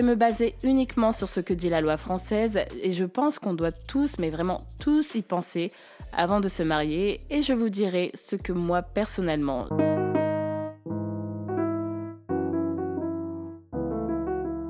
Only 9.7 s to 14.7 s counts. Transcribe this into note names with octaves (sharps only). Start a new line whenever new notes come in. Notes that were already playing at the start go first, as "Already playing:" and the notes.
Already playing: G#2 D#3
D#4
F#4
D#4
G#2 E3
F#4
E4
F#2 E3 F#4
E4
F#4
D#4
E4
C#2 C#3 E3 B3
A3
E4
F#4
E4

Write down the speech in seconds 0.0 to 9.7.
me baser uniquement sur ce que dit la loi française et je pense qu'on doit tous, mais vraiment tous y penser avant de se marier et je vous dirai ce que moi personnellement